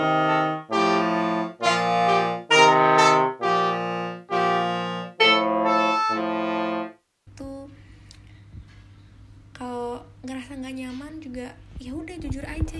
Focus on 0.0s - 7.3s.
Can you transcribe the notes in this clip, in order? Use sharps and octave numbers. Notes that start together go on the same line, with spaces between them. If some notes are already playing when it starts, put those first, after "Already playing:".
Already playing: C3 D#3
A4
A2 F3 G4
A#2 F3 F4
G4
C3 D#3 A#4
A4
A#2 F3 G4
A#2 F3 G4
A2 F3 A4
A4
A2 F3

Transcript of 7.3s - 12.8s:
itu kalau ngerasa nggak nyaman juga ya udah jujur aja